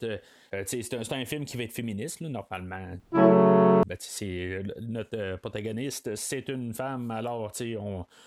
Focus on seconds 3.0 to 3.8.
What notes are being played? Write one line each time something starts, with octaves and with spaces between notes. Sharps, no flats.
C#3 F#3 A3 C#4 E4